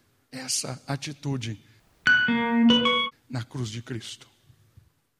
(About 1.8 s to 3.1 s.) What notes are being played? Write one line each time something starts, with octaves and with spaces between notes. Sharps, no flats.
F#6
A#3
B4
C#6